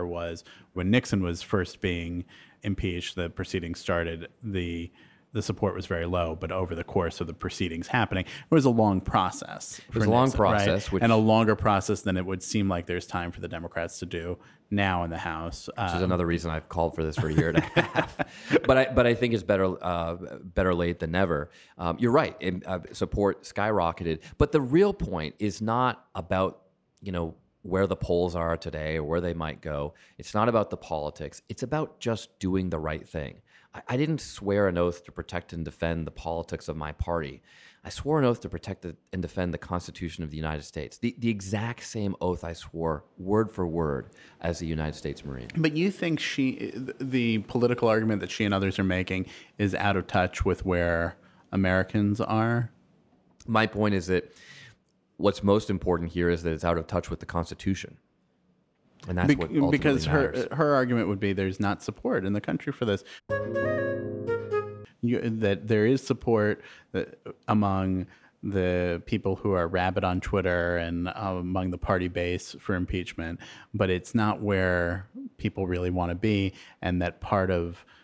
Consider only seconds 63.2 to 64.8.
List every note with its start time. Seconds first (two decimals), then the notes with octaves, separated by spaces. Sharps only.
63.29 G#2 C#5
63.46 A#2
63.54 C#5
63.61 G#2 C3 D#5
63.77 A#2 C#5
64.03 G#2
64.27 G#2 A#4
64.51 G#4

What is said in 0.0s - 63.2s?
was when Nixon was first being impeached, the proceedings started, the the support was very low, but over the course of the proceedings happening, it was a long process. It was a long process, which- and a longer process than it would seem like there's time for the Democrats to do now in the House. which Uh, is another reason I've called for this for a year and a half. but I but I think it's better uh, better late than never. Um, you're right. uh, support skyrocketed, but the real point is not about you know where the polls are today or where they might go. It's not about the politics. It's about just doing the right thing. I, I didn't swear an oath to protect and defend the politics of my party. I swore an oath to protect the, and defend the Constitution of the United States. The, the exact same oath I swore, word for word, as a United States Marine. But you think she, the political argument that she and others are making, is out of touch with where Americans are? my point is that what's most important here is that it's out of touch with the Constitution, and that's what ultimately because her matters. her argument would be there's not support in the country for this.